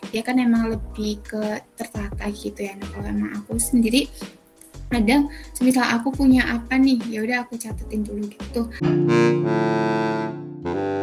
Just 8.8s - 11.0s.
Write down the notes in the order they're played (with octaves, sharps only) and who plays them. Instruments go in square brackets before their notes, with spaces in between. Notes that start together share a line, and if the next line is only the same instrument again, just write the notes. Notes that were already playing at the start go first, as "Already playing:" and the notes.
Already playing: [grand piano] D3 F3 C4
[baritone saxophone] A#2
A2
F2
G2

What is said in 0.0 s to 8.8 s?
dia kan emang lebih ke tertata gitu ya nah kalau emang aku sendiri kadang semisal aku punya apa nih ya udah aku catetin dulu gitu.